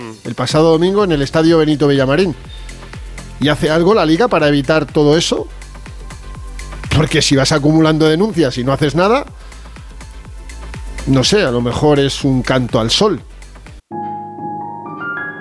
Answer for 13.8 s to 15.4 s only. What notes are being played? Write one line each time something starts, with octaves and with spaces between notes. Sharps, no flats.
G#2 D#3 A#3 F4 G#5
G#2 D#3 A#3 F4 G#5
A#5
D#3 G3 D4 D6
F6
G#6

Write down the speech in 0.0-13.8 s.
El pasado domingo en el estadio Benito Villamarín. ¿Y hace algo la liga para evitar todo eso? Porque si vas acumulando denuncias y no haces nada, no sé, a lo mejor es un canto al sol.